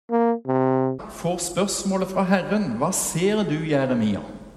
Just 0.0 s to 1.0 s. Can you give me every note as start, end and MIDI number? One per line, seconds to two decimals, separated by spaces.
0.11 0.33 58
0.47 0.94 48